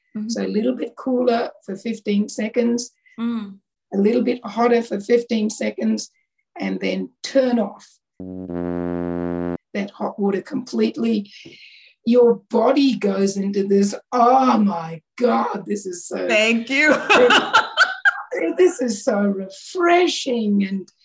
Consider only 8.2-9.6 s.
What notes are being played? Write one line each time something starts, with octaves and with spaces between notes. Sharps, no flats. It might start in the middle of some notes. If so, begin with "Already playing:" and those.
Already playing: F#2
F2